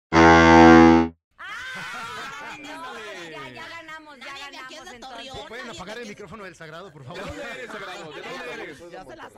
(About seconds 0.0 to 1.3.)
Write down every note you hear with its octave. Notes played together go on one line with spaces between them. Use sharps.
E2